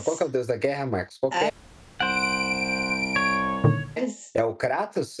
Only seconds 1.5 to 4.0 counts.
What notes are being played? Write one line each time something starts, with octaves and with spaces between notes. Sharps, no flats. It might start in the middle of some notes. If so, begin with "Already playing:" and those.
C2 C5 F#5 D7
C#5
A#2 D3 D#3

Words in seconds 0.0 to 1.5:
Qual que é o deus da guerra, Marcos? Qual que é?